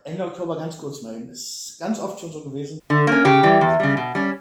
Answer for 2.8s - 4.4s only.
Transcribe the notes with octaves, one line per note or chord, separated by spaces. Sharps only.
D3
A#3 C#4
C#3 G4
E3 G3
E2
C#3 G3
B2
G3 C#4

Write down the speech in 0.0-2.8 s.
Ende Oktober ganz kurz mal hin. Ist ganz oft schon so gewesen.